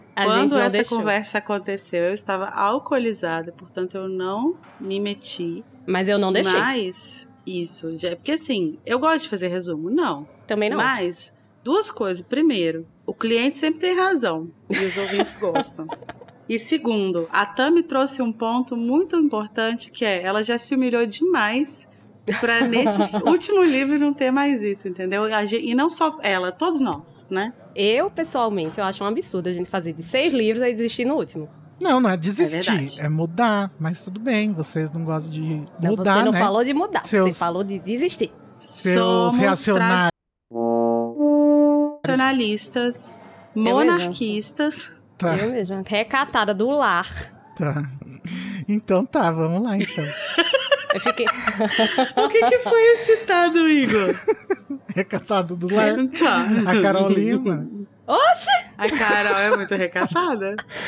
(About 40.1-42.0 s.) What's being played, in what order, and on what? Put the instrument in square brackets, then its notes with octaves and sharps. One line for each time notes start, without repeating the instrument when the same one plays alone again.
[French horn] A#2
D4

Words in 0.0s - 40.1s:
A quando essa deixou. conversa aconteceu, eu estava alcoolizada, portanto eu não me meti. Mas eu não deixei. Mas isso, já, porque assim, eu gosto de fazer resumo, não. Também não. Mas duas coisas. Primeiro, o cliente sempre tem razão e os ouvintes gostam. E segundo, a Tami trouxe um ponto muito importante que é, ela já se humilhou demais pra nesse último livro não ter mais isso, entendeu? E não só ela, todos nós, né? Eu, pessoalmente, eu acho um absurdo a gente fazer de seis livros e desistir no último. Não, não é desistir, verdade. é, mudar. Mas tudo bem, vocês não gostam de Não, mudar, você não né? falou de mudar, Seus- você falou de desistir. Seus Somos reacionários.